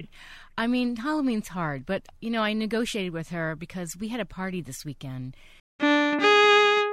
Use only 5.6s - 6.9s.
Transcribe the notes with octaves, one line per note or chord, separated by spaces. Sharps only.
D4
G#4